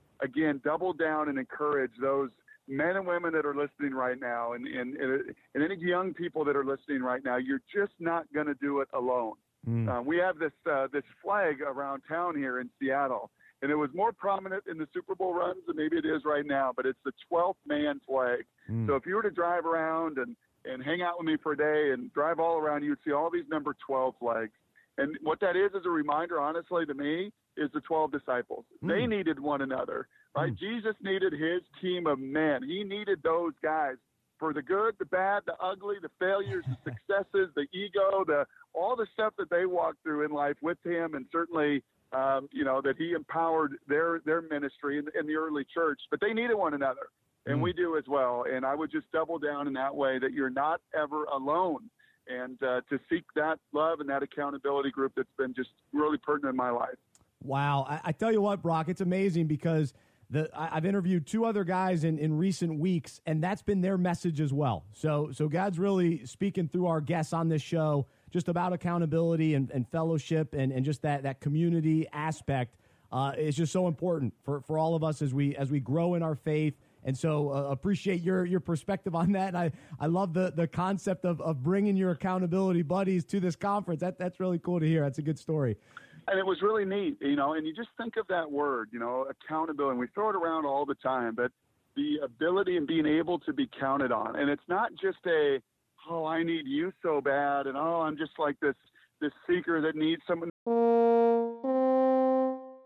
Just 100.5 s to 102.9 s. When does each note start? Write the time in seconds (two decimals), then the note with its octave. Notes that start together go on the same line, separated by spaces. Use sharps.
100.68 A#3
101.65 C4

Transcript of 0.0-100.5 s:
again, double down and encourage those men and women that are listening right now and, and, and any young people that are listening right now, you're just not going to do it alone. Mm. Uh, we have this, uh, this flag around town here in Seattle and it was more prominent in the Super Bowl runs than maybe it is right now, but it's the 12th man flag. Mm. So if you were to drive around and and hang out with me for a day and drive all around, you would see all these number 12 flags. And what that is is a reminder, honestly, to me, is the 12 disciples. Mm. They needed one another, right? Mm. Jesus needed his team of men. He needed those guys for the good, the bad, the ugly, the failures, the successes, the ego, the all the stuff that they walked through in life with him, and certainly, um, you know, that he empowered their their ministry in, in the early church. But they needed one another and mm. we do as well. And I would just double down in that way that you're not ever alone, and uh, to seek that love and that accountability group that's been just really pertinent in my life. Wow, I, I tell you what, Brock, it's amazing because. The, I, I've interviewed two other guys in, in recent weeks, and that's been their message as well. So, so God's really speaking through our guests on this show just about accountability and, and fellowship and, and just that, that community aspect uh, is just so important for, for all of us as we as we grow in our faith and so uh, appreciate your your perspective on that. And I, I love the, the concept of, of bringing your accountability buddies to this conference. That, that's really cool to hear. That's a good story. And it was really neat, you know, and you just think of that word, you know, accountability. And we throw it around all the time, but the ability and being able to be counted on. And it's not just a, oh, I need you so bad, and oh, I'm just like this this seeker that needs someone.